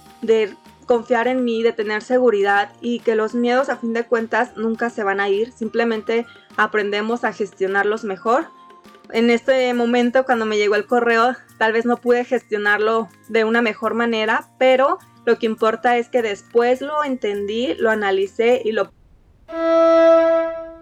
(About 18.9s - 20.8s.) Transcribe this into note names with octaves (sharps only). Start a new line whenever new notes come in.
E4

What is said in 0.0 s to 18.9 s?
de confiar en mí, de tener seguridad y que los miedos a fin de cuentas nunca se van a ir, simplemente aprendemos a gestionarlos mejor. En este momento cuando me llegó el correo tal vez no pude gestionarlo de una mejor manera, pero lo que importa es que después lo entendí, lo analicé y lo